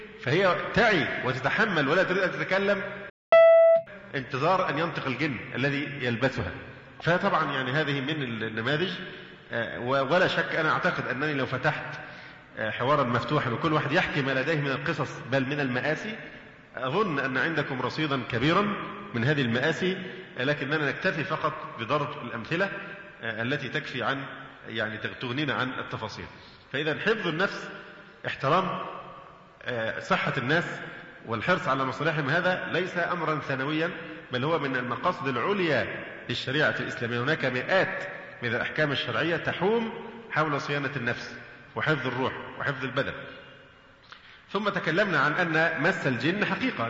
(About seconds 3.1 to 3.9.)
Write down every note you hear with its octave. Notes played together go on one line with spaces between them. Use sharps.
E5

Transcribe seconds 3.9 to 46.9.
انتظار أن ينطق الجن الذي يلبسها. فطبعا يعني هذه من النماذج. ولا شك أنا أعتقد أنني لو فتحت حوارا مفتوحا وكل واحد يحكي ما لديه من القصص بل من المآسي أظن أن عندكم رصيدا كبيرا من هذه المآسي لكننا نكتفي فقط بضرب الأمثلة التي تكفي عن يعني تغنينا عن التفاصيل. فإذا حفظ النفس احترام صحة الناس والحرص على مصالحهم هذا ليس أمرا ثانويا بل هو من المقاصد العليا للشريعة الإسلامية. هناك مئات من الأحكام الشرعية تحوم حول صيانة النفس وحفظ الروح وحفظ البدن. ثم تكلمنا عن أن مس الجن حقيقة.